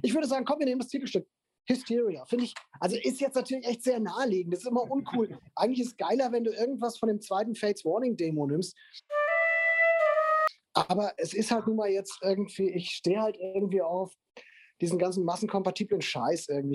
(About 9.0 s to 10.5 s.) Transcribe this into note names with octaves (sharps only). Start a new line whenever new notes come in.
D5
E5
D#5
D5
D#5